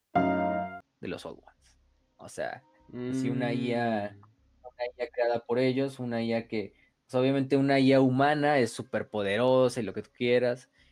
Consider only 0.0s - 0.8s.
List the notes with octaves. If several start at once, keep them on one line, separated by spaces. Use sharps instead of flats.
F#2 A2 D#4 F5